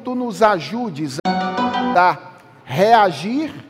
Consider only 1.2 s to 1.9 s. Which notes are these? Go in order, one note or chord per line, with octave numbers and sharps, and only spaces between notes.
F#3 F#5
D5
B3 B4
G4